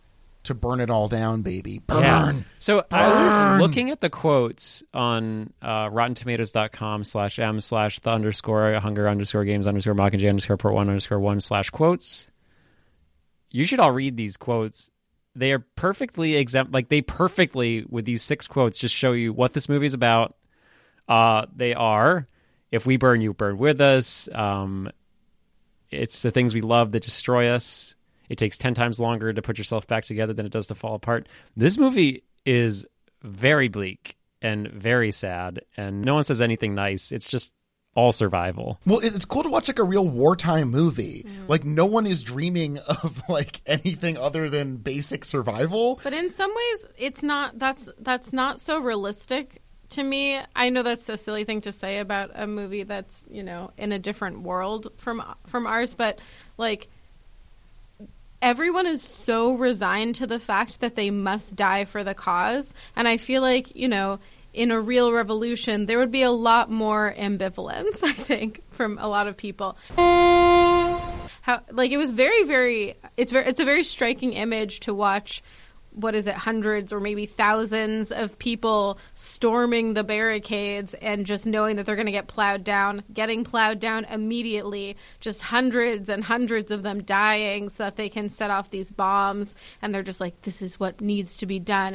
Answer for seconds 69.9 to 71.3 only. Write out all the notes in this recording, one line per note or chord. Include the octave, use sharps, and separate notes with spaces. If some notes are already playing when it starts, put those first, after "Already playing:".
F4